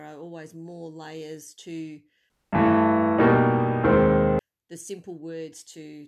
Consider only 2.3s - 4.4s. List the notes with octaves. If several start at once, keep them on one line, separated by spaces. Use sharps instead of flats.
G2 E3 A3
B2 G3 A#3 D#4
D#2 D#3 G#3 C4